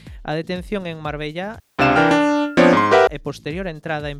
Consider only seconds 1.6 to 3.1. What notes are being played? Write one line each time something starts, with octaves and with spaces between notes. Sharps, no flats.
C#2 C3 D4 F5 E7
E3 D4 A#4 G5 F6
D4
F3 B3 C4 D4 C#5 D5
G#2 C6
G4 A#4 B4 E5 F#5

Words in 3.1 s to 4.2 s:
e posterior entrada en